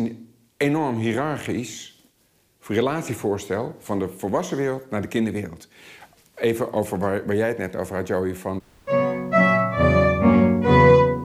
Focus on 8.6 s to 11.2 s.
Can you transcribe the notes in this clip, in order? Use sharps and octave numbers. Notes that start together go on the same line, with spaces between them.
C#3 F#3 B3 C#5
A#2 F#3 C#4 E5
E2 C#3 F#3 D5
G2 F#3 A#3 C#4
E2 C#3 F#3 B3 B4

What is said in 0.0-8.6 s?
een enorm hiërarchisch relatievoorstel van de volwassen wereld naar de kinderwereld. Even over waar, waar jij het net over had, Joey, van